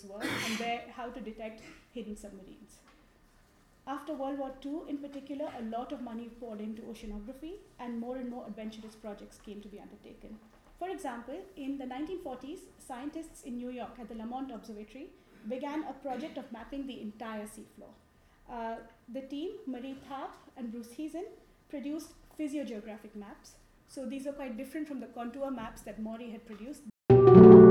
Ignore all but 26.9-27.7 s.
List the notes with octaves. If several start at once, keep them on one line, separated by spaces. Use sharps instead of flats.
B2 G4
F#4
F#3 A3
F#4
G4